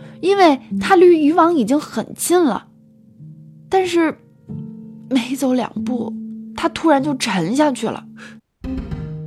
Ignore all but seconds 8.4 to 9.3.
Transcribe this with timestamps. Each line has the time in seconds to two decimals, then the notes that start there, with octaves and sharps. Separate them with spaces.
8.64 C4
8.77 A#3
8.91 D#3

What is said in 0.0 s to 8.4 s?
因为他离渔网已经很近了。但是没走两步，他突然就沉下去了。